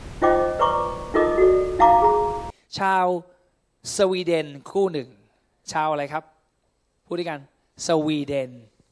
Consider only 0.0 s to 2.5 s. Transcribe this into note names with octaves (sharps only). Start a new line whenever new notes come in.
D#4 F4 C5 D#5 G5 D6
B4 D5 A#5 C#6 D6
D#4 F4 A4 A#4 D#5 D6
F#4 A4 D5
D#4 E4 F5 A5 A#5 D6
G#4 A#5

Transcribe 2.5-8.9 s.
ชาวสวีเดนคู่หนึ่งชาวอะไรครับพูดด้วยกันสวีเดน